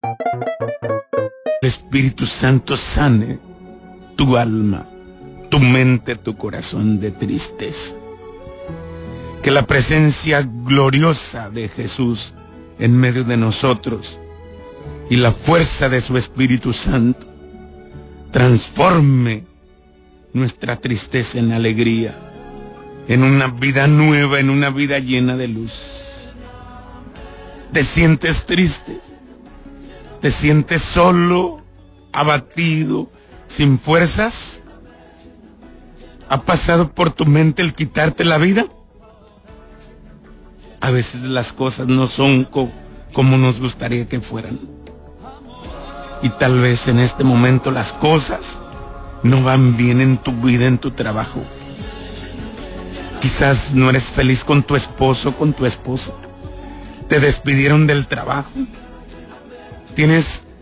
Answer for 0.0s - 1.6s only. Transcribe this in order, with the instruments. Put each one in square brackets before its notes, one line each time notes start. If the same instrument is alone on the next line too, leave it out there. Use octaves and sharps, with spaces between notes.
[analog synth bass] A#2 [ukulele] G5
[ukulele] E5
F5
[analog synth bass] B2
[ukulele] F5
E5
[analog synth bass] A#2 [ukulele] C#5
[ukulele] D5
[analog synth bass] A#2 [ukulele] D5
[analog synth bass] A2 [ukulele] C#5
[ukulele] C#5
[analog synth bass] A2 [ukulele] C5
[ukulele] D#5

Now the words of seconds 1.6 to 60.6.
Espíritu Santo sane tu alma, tu mente, tu corazón de tristeza. Que la presencia gloriosa de Jesús en medio de nosotros y la fuerza de su Espíritu Santo transforme nuestra tristeza en alegría, en una vida nueva, en una vida llena de luz. ¿Te sientes triste? ¿Te sientes solo, abatido, sin fuerzas? ¿Ha pasado por tu mente el quitarte la vida? A veces las cosas no son como nos gustaría que fueran. Y tal vez en este momento las cosas no van bien en tu vida, en tu trabajo. Quizás no eres feliz con tu esposo, con tu esposa. Te despidieron del trabajo tienes